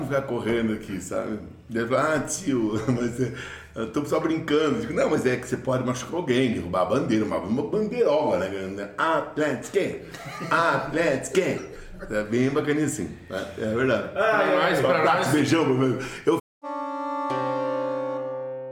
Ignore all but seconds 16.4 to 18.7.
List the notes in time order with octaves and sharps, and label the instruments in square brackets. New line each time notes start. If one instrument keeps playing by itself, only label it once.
[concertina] C#4 D4
[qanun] C3 C5 D5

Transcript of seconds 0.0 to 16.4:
ficar correndo aqui, sabe? Ele falou, ah, tio, mas é, eu tô só brincando. Digo, não, mas é que você pode machucar alguém, derrubar a bandeira, uma, uma bandeirola, né? Atlético, Atlético. É bem bacaninha assim, é, é verdade. Pra nós, pra Prato, nós. beijão, meu amigo. Eu